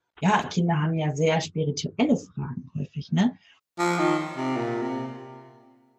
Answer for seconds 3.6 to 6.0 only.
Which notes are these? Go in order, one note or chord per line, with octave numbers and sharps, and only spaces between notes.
F3
D#3
C3
A#2
C3